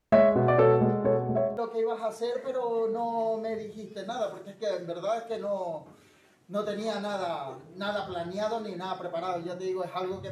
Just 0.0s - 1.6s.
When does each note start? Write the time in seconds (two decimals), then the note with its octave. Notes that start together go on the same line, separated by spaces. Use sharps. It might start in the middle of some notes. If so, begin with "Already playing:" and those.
0.12 G#3 C#5 E5
0.35 B2
0.48 D5
0.58 B2 A4 C#5
0.81 G#3
1.04 B2 A4 C#5
1.29 G#3
1.35 C#5 E5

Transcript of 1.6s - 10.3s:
lo que ibas a hacer, pero no me dijiste nada, porque es que en verdad es que no, no tenía nada, nada planeado ni nada preparado. Ya te digo, es algo que